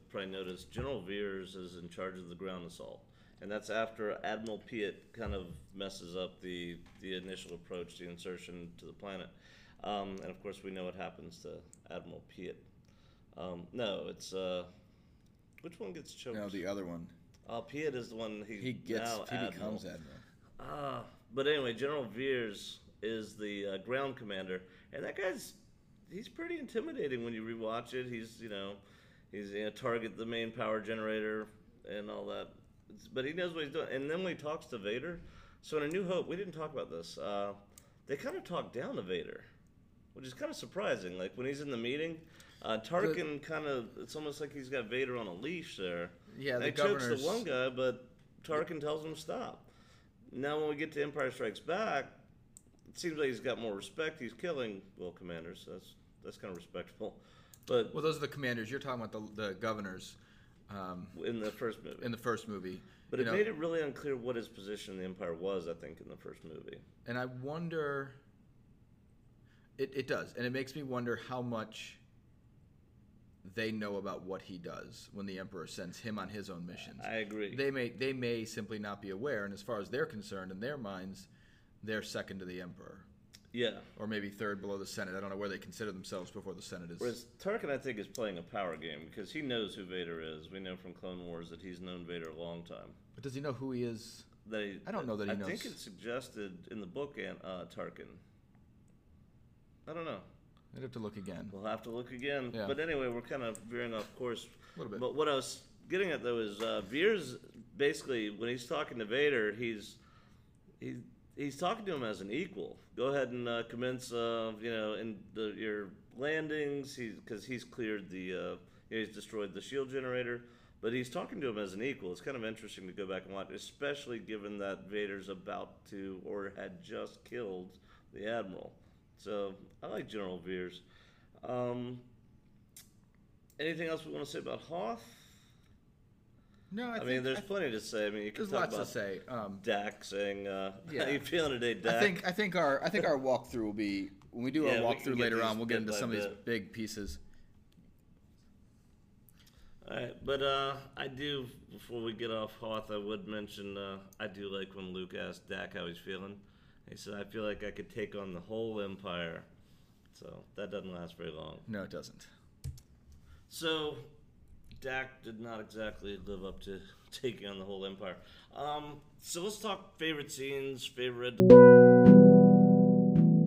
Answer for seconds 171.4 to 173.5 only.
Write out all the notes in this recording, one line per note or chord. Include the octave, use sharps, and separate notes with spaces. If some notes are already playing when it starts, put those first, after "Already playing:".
Already playing: B2 F#3
B3 B4
E3 G3 B3
E3 A3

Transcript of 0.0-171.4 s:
probably notice General Veers is in charge of the ground assault, and that's after Admiral Piett kind of messes up the the initial approach, the insertion to the planet, um, and of course we know what happens to Admiral Piett. Um, no, it's uh, which one gets choked? No, the other one, Oh, Piett is the one he he gets, now he Admiral. becomes admiral. Ah, but anyway, General Veers is the uh, ground commander, and that guy's he's pretty intimidating when you rewatch it. He's you know he's you know target the main power generator and all that, but he knows what he's doing. And then when he talks to Vader, so in A New Hope, we didn't talk about this. Uh, they kind of talk down to Vader, which is kind of surprising. Like when he's in the meeting. Uh, Tarkin kind of, it's almost like he's got Vader on a leash there. Yeah, And the he chokes the one guy, but Tarkin tells him to stop. Now, when we get to Empire Strikes Back, it seems like he's got more respect. He's killing well commanders. That's that's kind of respectful. But Well, those are the commanders. You're talking about the, the governors um, in the first movie, in the first movie. but it know, made it really unclear what his position in the Empire was. I think in the first movie. And I wonder. It, it does. And it makes me wonder how much they know about what he does when the Emperor sends him on his own missions. I agree. They may they may simply not be aware, and as far as they're concerned, in their minds, they're second to the Emperor, yeah. or maybe third below the Senate. I don't know where they consider themselves before the Senate is. Whereas Tarkin, I think, is playing a power game because he knows who Vader is. We know from Clone Wars that he's known Vader a long time. but does he know who he is? They, I don't know that he knows? I think it's suggested in the book, and uh, Tarkin. I don't know. I'd have to look again. We'll have to look again. Yeah. But anyway, we're kind of veering off course. A little bit. But what I was getting at though is uh, Veers basically when he's talking to Vader, he's he he's talking to him as an equal. Go ahead and uh, commence, uh, you know, in the, your landings. He's because he's cleared the uh, he's destroyed the shield generator. But he's talking to him as an equal. It's kind of interesting to go back and watch, especially given that Vader's about to or had just killed the admiral. So I like General Veers. Um, anything else we want to say about Hoth? No, I, I, mean, there's I- plenty to say. I mean, you can there's talk lots about to say. Um, Dak saying, uh, Yeah. "How you feeling today, Dak?" I think I think our I think our walkthrough will be when we do Yeah, our walkthrough later on. We'll get into some of these big pieces. All right, but uh, I do. Before we get off Hoth, I would mention uh, I do like when Luke asked Dak how he's feeling. He said, "I feel like I could take on the whole Empire." So that doesn't last very long. No, it doesn't. So, Dak did not exactly live up to taking on the whole empire. Um, so let's talk favorite scenes, favorite,